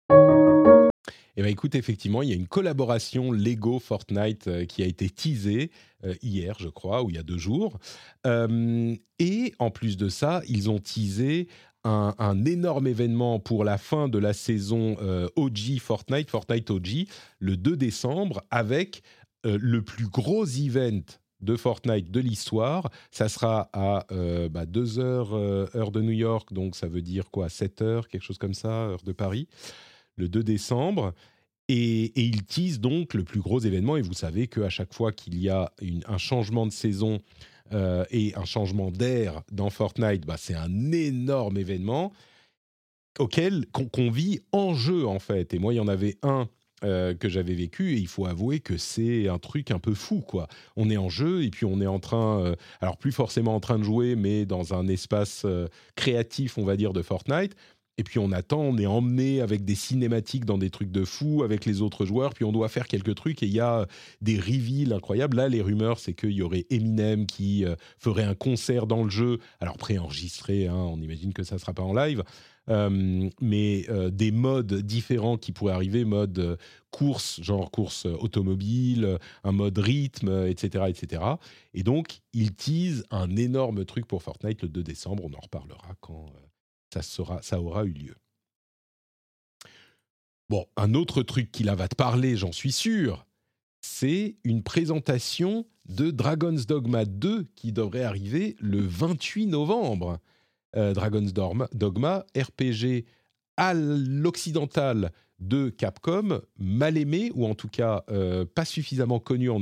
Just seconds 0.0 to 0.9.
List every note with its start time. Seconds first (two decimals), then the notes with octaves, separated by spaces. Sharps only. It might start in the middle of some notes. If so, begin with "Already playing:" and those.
0.09 D#3 C#5
0.28 D#4
0.47 D#4
0.65 A#3 C#5